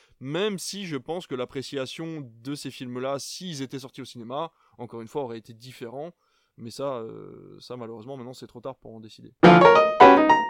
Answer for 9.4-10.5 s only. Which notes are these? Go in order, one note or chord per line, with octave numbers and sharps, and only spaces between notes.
D3 E3 F3 F4
A#4 C#5
D#5
C#4 F#4 G4 B4 F#5 B5
D#4
A#5